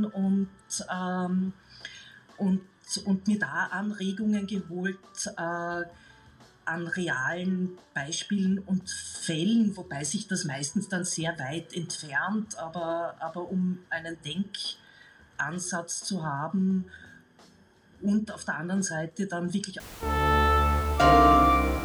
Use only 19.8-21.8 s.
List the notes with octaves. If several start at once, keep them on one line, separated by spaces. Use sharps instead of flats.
D2 A4
C2 D3 D#3 C4 D#4 F5 D6